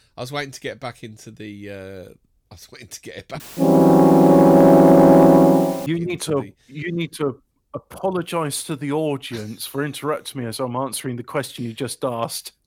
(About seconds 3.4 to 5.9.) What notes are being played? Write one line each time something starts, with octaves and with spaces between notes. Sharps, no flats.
E3 F#3 G3 C4 C#4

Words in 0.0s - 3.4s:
I was waiting to get back into the. Uh, I was waiting to get it back.